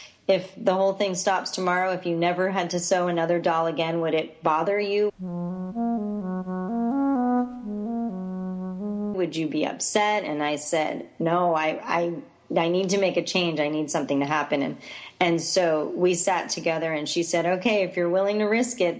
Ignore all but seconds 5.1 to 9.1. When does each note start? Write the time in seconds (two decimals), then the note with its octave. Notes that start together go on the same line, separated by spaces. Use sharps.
5.19 F#3
5.28 F3
5.50 F#3
5.74 A#3
5.98 G#3
6.21 F#3
6.45 F#3
6.69 A#3
6.91 C#4
7.16 B3
7.62 G#3
7.86 A#3
8.10 F#3
8.80 G#3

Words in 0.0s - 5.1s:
if the whole thing stops tomorrow? If you never had to sew another doll again, would it bother you?